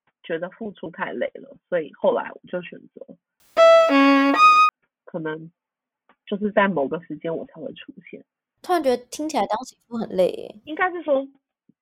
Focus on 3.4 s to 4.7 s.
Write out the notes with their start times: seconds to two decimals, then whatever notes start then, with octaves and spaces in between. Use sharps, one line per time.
3.58 E5
3.92 C#4
4.36 D#6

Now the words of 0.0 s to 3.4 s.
觉得付出太累了，所以后来我就选择，